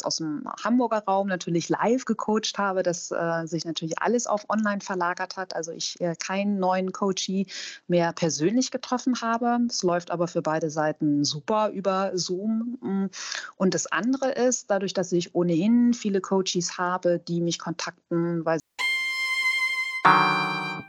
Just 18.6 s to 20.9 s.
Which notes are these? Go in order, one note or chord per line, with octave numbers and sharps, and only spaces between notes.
C6
D3 D#3 F#3 G5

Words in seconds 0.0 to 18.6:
aus dem Hamburger Raum natürlich live gecoacht habe, dass äh, sich natürlich alles auf Online verlagert hat. Also ich äh, keinen neuen Coachee mehr persönlich getroffen habe. Es läuft aber für beide Seiten super über Zoom. Und das andere ist, dadurch, dass ich ohnehin viele Coaches habe, die mich kontakten, weil